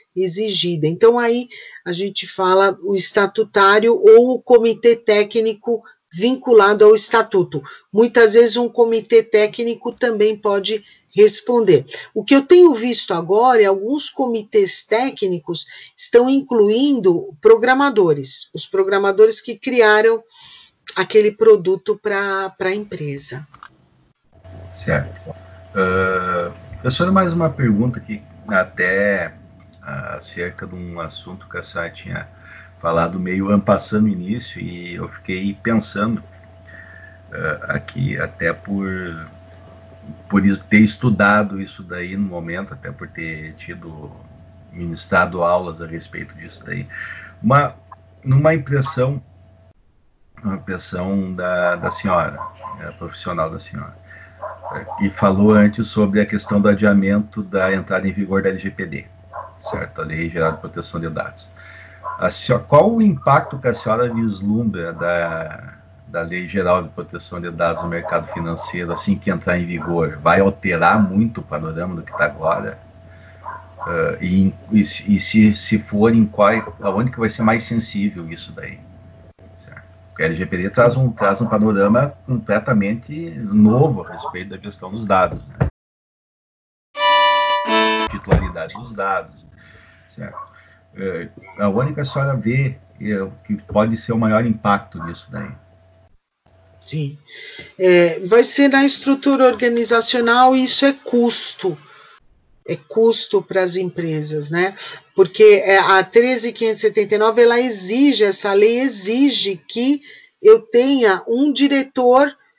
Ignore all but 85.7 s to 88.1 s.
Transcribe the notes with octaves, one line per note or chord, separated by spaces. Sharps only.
D5 B5
A3 E4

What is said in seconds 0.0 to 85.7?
exigida. Então aí a gente fala o estatutário ou o comitê técnico vinculado ao estatuto. Muitas vezes um comitê técnico também pode responder. O que eu tenho visto agora é alguns comitês técnicos estão incluindo programadores, os programadores que criaram aquele produto para a empresa. Certo. Uh, professora, mais uma pergunta que até uh, acerca de um assunto que a senhora tinha falado meio ampassando no início e eu fiquei pensando uh, aqui até por por ter estudado isso daí no momento, até por ter tido ministrado aulas a respeito disso daí. Uma, numa impressão, uma impressão da, da senhora, é, profissional da senhora que falou antes sobre a questão do adiamento da entrada em vigor da LGPD, certo? A Lei Geral de Proteção de Dados. Senhora, qual o impacto que a senhora vislumbra da, da Lei Geral de Proteção de Dados no mercado financeiro assim que entrar em vigor? Vai alterar muito o panorama do que está agora? Uh, e, e, e, se, se for, em qual, aonde que vai ser mais sensível isso daí? LGPD traz um, traz um panorama completamente novo a respeito da questão dos dados, né?